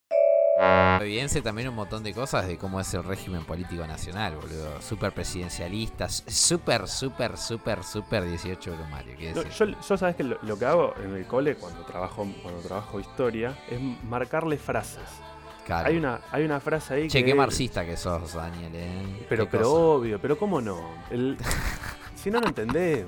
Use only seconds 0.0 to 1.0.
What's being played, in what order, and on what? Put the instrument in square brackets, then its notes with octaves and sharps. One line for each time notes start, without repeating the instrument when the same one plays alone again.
[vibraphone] C#5 D5 E5
[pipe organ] F#2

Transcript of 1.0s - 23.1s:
evidencia también un montón de cosas de cómo es el régimen político nacional, boludo. Súper presidencialista, súper, súper, súper, súper 18 brumario. yo, yo sabes que lo, lo que hago en el cole cuando trabajo, cuando trabajo historia es marcarle frases. Claro. Hay una, hay una frase ahí Che, que. qué marxista que sos, Daniel, eh. Pero, pero cosa. obvio, pero cómo no. El- si no, no entendés,